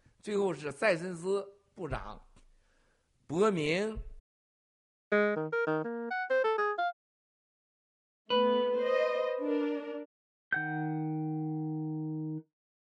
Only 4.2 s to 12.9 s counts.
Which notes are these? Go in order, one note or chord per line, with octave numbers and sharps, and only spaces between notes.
G#3
D#3
A#4
D#3
A#3
F#5
C5
A4
G#4
F5
A3 B3 B4
C5 D#5
D4 A#4
D#3 F#5 G6